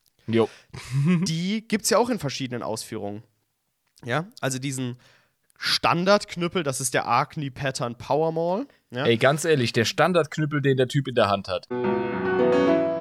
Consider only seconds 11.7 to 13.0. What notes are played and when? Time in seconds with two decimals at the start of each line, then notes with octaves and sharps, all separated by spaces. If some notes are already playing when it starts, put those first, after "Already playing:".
Already playing: B2
11.84 C#2
12.12 F#2
12.25 F#4
12.39 E3 B3
12.52 C#4
12.66 E3 E4